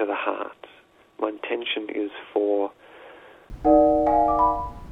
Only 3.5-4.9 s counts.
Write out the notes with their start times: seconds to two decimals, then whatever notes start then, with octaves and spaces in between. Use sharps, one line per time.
3.64 D#4 A#4 D5 F#5
4.07 F5 G#5
4.28 D6
4.39 B5